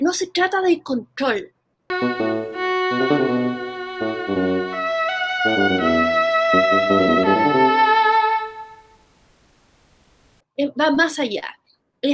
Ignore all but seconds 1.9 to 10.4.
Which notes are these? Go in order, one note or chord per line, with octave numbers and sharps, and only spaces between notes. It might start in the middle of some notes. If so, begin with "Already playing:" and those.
Already playing: F#4
B2
A2
F#4
B2
C3
D3
C3
B2 F#4
A2
G2
F#2
E5
F#5
A2
G2
F#2
E2 E5
F#2
G2
G2
F#2
E2
F#2
G2 A4
A2
D3
C3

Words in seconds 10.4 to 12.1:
va más allá. El